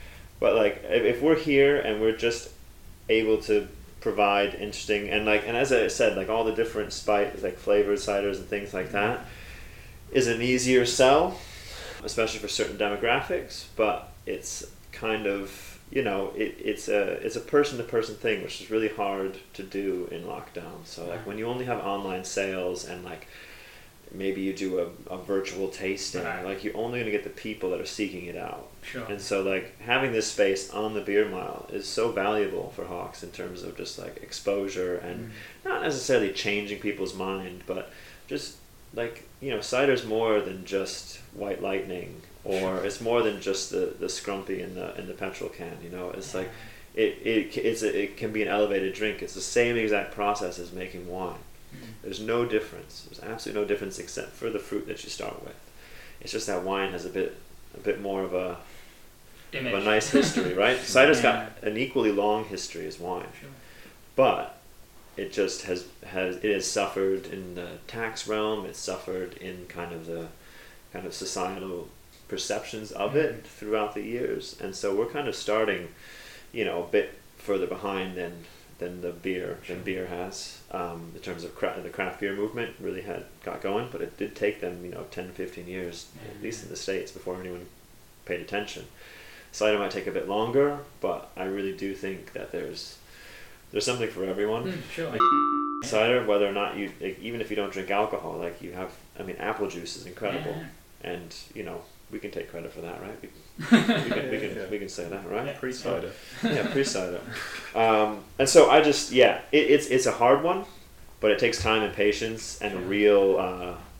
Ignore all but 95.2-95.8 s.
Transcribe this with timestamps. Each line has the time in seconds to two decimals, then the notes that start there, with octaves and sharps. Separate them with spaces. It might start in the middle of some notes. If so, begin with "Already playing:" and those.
Already playing: F4 D6 E6
95.31 D4
95.52 D4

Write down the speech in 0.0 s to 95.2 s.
but like if, if we're here and we're just able to provide interesting and like and as I said, like all the different spice like flavored ciders and things like that is an easier sell, especially for certain demographics. But it's kind of you know it, it's a it's a person to person thing, which is really hard to do in lockdown. So like when you only have online sales and like maybe you do a, a virtual tasting, Right. like you're only gonna get the people that are seeking it out. Sure. And so, like having this space on the beer mile is so valuable for Hawkes in terms of just like exposure and Mm. not necessarily changing people's mind, but just like you know, cider's more than just white lightning, or it's more than just the the scrumpy in the in the petrol can. You know, it's like it it it's a, it can be an elevated drink. It's the same exact process as making wine. Mm-hmm. There's no difference. There's absolutely no difference except for the fruit that you start with. It's just that wine has a bit a bit more of a Image. of a nice history, right? Cider's Yeah. got an equally long history as wine, Sure. but it just has has it has suffered in the tax realm. It's suffered in kind of the kind of societal perceptions of it throughout the years, and so we're kind of starting, you know, a bit further behind than than the beer than beer has um, in terms of cra- the craft beer movement really had got going, but it did take them you know 10, 15 years at least in the states before anyone paid attention. Cider might take a bit longer, but I really do think that there's there's something for everyone Mm, sure, in yeah.